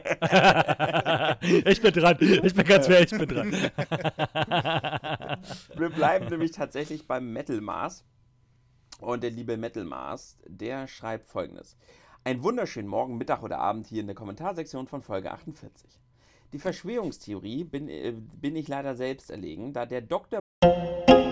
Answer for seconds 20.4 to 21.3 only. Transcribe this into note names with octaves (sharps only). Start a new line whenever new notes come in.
F3
C4 F4 G#4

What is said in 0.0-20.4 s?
fair. ich bin dran, ich bin ganz fair, ich bin dran. Wir bleiben nämlich tatsächlich beim Metal-Maß. Und der liebe Metal Mars, der schreibt folgendes. Ein wunderschönen Morgen, Mittag oder Abend hier in der Kommentarsektion von Folge 48. Die Verschwörungstheorie bin, äh, bin ich leider selbst erlegen, da der Dr.